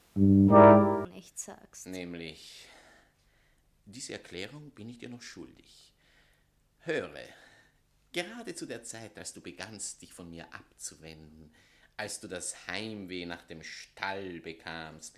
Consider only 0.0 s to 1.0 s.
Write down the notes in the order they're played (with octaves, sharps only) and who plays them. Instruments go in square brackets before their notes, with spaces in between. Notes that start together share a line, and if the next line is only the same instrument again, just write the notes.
[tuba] G2
[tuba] G#2 [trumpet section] E4 G4 A#4 D5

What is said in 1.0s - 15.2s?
nicht sagst. Nämlich, diese Erklärung bin ich dir noch schuldig. Höre, gerade zu der Zeit, als du begannst, dich von mir abzuwenden, als du das Heimweh nach dem Stall bekamst,